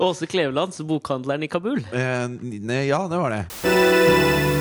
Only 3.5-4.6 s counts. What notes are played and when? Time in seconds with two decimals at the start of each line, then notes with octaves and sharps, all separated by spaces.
3.63 F#3 E4 G4 B4 A6 E7
4.06 D2 G2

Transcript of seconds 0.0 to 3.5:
Åse Klevelands bokhandleren i Kabul. Eh, ja, det var det.